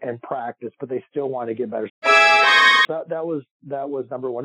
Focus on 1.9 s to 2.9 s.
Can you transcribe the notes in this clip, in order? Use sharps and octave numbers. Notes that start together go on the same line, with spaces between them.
G#4 E5 D6 E6 G#6 D7
C6 C#6 D#6 G6 G#6 A#6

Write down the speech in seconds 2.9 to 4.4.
So that, that was, that was number one.